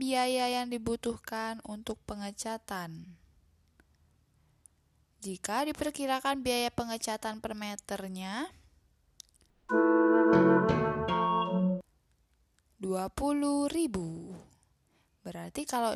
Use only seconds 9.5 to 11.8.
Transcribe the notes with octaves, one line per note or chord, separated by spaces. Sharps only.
A3 E4 F4 B4
C#3 F#3
D#2 B2 D3
F3 A#5 C#6
F#3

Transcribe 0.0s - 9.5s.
biaya yang dibutuhkan untuk pengecatan? Jika diperkirakan biaya pengecatan per meternya